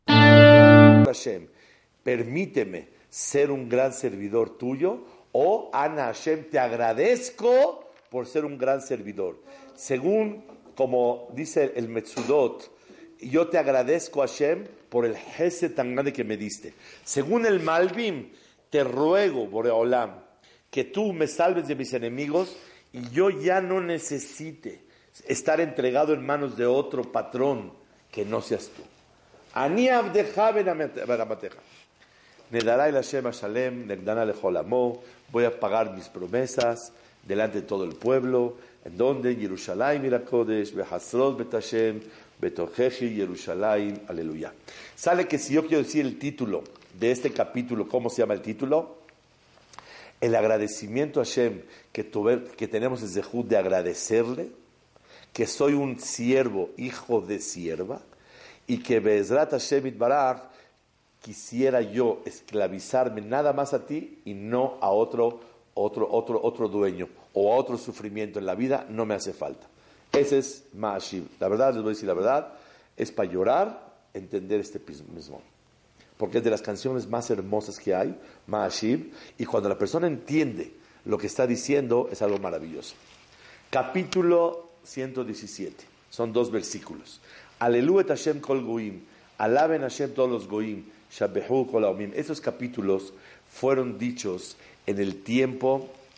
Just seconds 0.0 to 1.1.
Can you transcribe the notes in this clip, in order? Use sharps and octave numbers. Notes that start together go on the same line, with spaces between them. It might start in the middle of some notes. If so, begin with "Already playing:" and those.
A2 D4
A2